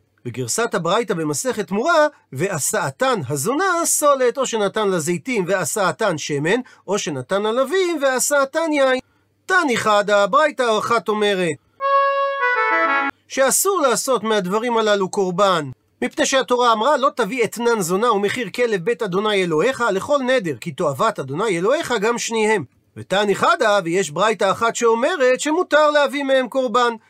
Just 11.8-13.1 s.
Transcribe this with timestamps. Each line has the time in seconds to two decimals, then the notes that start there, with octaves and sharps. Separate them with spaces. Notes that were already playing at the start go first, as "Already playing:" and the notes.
11.82 C#5
12.41 B4
12.56 A4
12.71 E4
12.87 C#4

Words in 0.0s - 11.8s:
בגרסת הברייתא במסכת תמורה, ועשאתן הזונה סולת, או שנתן לה זיתים ועשאתן שמן, או שנתן לה לווים ועשאתן יין. תני חדה, הברייתא אחת אומרת,